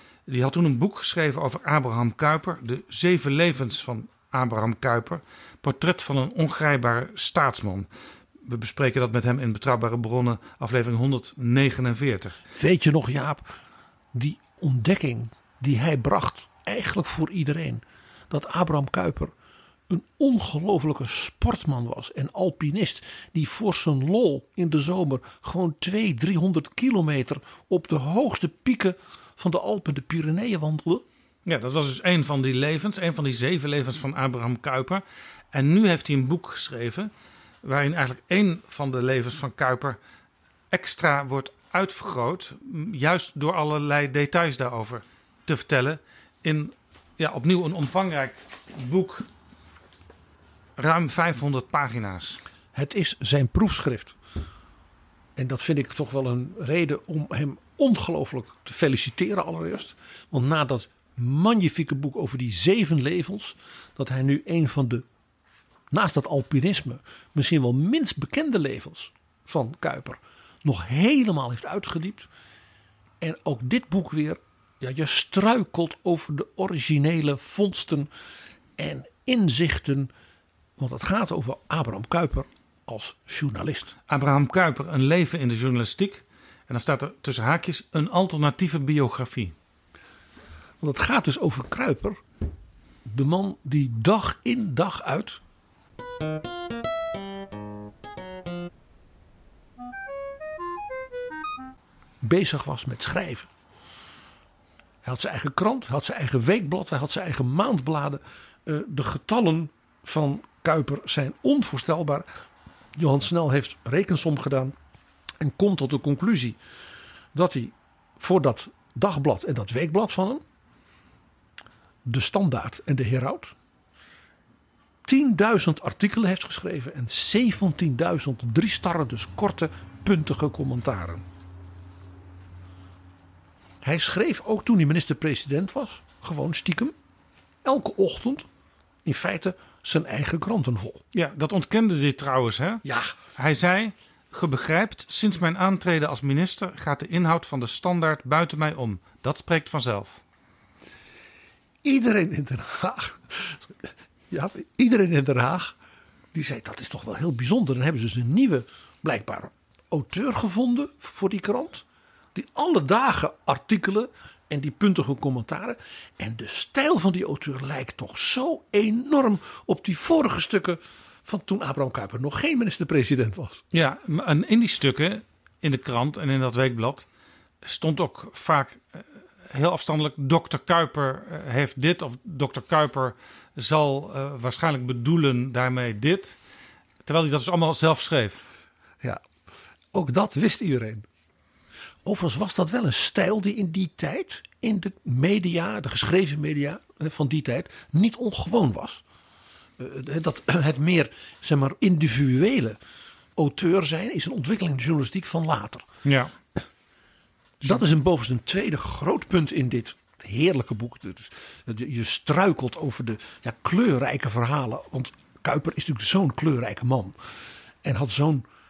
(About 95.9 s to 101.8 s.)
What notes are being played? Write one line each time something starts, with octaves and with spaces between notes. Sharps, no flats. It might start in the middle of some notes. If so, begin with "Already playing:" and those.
B4
D#3
F4
A#3
E5
G3
G#2
G#4
F#3
F3
B3
G5
C#5
D#5
F4
G#5
C5
B4
D#4
D#6
C4